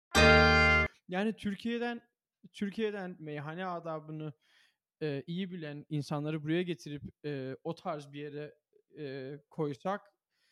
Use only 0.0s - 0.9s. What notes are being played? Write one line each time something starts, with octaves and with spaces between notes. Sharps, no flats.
D#2 F4 G4 A4 A#4 D#5 G5